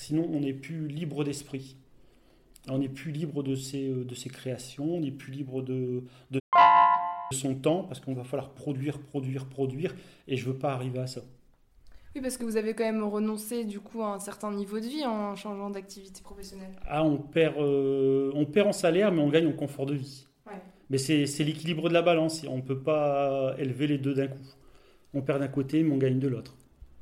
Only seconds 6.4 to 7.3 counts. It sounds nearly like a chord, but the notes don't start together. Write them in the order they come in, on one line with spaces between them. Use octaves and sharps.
C6 F5 B5 A5